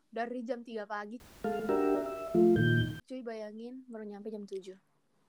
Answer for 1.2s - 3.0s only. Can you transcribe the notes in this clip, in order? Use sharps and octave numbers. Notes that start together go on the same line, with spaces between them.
G#3 A4 F5
D4 F#4 G4 A#4 E5
E5
F3 A3 F4
A#2 D#3 G6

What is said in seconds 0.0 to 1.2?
dari jam 3 pagi